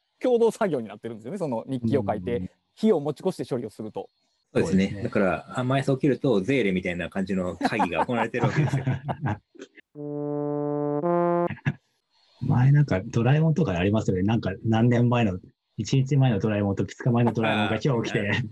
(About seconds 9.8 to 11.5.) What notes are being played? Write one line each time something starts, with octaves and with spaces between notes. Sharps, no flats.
D3
F3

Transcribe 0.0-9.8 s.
共同作業になってるんですよね。その日記を書いて火を持ち越して処理をすると。そうですね。だから、あ毎朝起きると、ゼーレみたいな感じの会議が行われてるわけですよ。